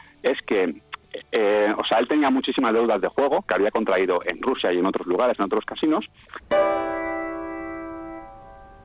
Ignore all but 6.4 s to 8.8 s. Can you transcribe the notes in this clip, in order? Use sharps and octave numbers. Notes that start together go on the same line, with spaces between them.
E4 G4 B4 C#5 D5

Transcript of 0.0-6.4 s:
es que eh, o sea, él tenía muchísimas deudas de juego que había contraído en Rusia y en otros lugares, en otros casinos,